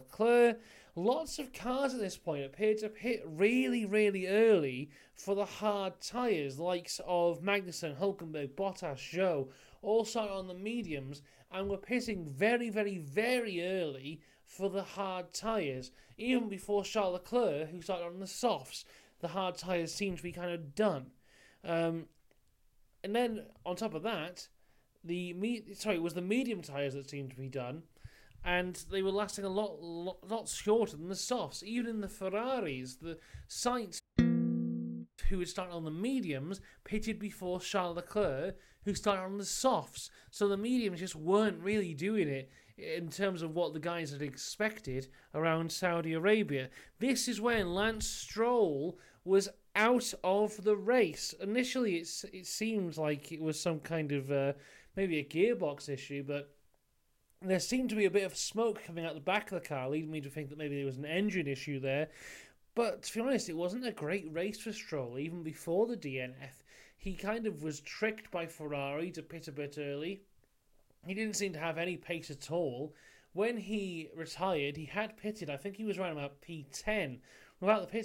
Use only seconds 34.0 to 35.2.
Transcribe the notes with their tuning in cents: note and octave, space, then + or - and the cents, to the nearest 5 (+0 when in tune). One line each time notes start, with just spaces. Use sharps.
E3 +45 A#3 +20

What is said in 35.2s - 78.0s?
who had started on the mediums, pitted before Charles Leclerc, who started on the softs. So the mediums just weren't really doing it in terms of what the guys had expected around Saudi Arabia. This is when Lance Stroll was out of the race. Initially, it's, it seemed like it was some kind of uh, maybe a gearbox issue, but there seemed to be a bit of smoke coming out the back of the car, leading me to think that maybe there was an engine issue there. But to be honest, it wasn't a great race for Stroll, even before the DNF. He kind of was tricked by Ferrari to pit a bit early. He didn't seem to have any pace at all. When he retired, he had pitted, I think he was around about P10, Without the pit